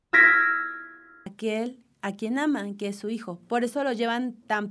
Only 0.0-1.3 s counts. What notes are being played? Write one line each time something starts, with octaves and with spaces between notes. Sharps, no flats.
E6 F6 G#6 A#6 B6 D7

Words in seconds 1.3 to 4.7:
aquel a quien aman, que es su hijo. Por eso lo llevan tan